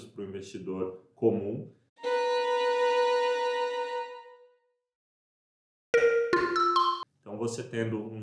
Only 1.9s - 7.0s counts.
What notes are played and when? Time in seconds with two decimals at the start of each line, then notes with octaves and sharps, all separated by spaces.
2.01 B4 A#5
5.94 A#4
6.33 F4
6.56 E6
6.76 C6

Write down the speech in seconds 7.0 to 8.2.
então, você tendo um